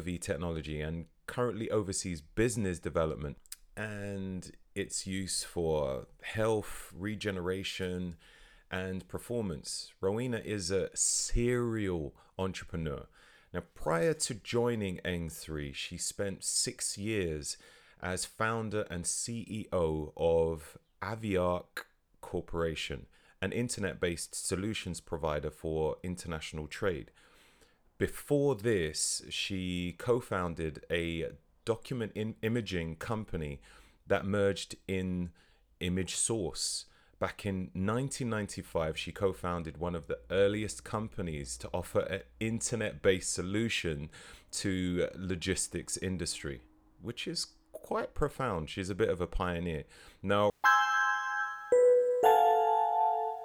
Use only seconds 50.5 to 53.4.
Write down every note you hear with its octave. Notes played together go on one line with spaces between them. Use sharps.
G#5 C6 E6 G6 G#6
B4
A4 F5 F#5 G#5 A5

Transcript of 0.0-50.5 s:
V technology and currently oversees business development and its use for health, regeneration, and performance. Rowena is a serial entrepreneur. Now, prior to joining Eng3, she spent six years as founder and CEO of Aviarc Corporation, an internet based solutions provider for international trade. Before this, she co founded a document in imaging company that merged in Image Source. Back in 1995, she co founded one of the earliest companies to offer an internet based solution to logistics industry, which is quite profound. She's a bit of a pioneer. Now,